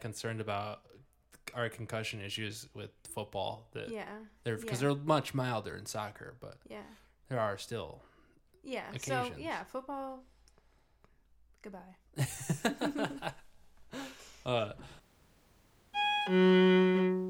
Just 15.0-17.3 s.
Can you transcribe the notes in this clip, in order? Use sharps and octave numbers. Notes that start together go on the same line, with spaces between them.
G#5
F#3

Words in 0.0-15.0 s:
concerned about our concussion issues with football. That Yeah, they're because yeah. they're much milder in soccer, but yeah, there are still. yeah. So yeah, football. Goodbye. Uh,